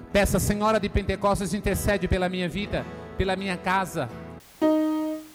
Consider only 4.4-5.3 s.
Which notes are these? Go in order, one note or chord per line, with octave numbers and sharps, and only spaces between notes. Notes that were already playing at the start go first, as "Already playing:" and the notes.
D#4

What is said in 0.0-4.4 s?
Peça, Senhora de Pentecostes, intercede pela minha vida, pela minha casa,